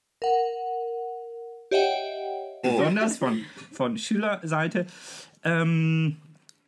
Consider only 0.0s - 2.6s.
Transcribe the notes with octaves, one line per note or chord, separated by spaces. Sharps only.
A#4 F#5
G4 C#5 D#5 E5 F#5 G5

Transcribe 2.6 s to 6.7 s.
besonders von, von Schülerseite. Ähm,